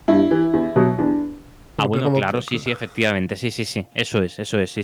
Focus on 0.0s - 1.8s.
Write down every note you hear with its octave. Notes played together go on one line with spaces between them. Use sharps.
G2 E4
E3
E2
B2 F#3
E2 D4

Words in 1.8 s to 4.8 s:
Ah, bueno, como- claro, sí, sí, efectivamente, sí, sí, sí, eso es, eso es, sí,